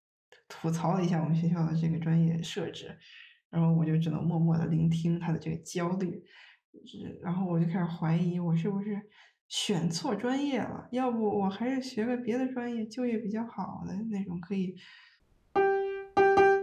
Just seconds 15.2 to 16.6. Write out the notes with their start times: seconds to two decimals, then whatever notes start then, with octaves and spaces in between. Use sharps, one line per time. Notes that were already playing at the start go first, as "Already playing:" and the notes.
15.56 G4
16.17 G4
16.37 G4